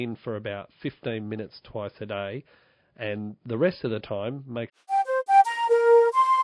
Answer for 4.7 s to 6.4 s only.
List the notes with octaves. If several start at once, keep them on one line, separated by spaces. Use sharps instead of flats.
G5
C5
G5
A#5
A#4
C6